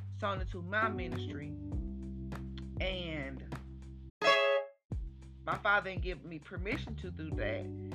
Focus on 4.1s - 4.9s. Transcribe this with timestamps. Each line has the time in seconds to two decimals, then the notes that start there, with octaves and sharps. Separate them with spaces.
4.22 G#4
4.24 E5
4.27 C#5